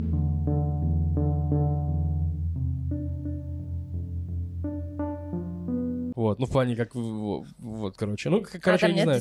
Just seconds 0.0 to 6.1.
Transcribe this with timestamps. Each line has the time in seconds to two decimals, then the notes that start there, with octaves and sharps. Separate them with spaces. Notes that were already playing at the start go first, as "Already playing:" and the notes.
Already playing: E2 A3
0.13 D3
0.47 D3
0.83 E2
1.17 D3
1.52 D3
1.87 E2
2.22 F2
2.56 C3
2.91 D4
3.25 D4
3.60 F2
3.94 F2
4.29 F2
4.64 D4
4.99 D4
5.33 F3
5.68 B3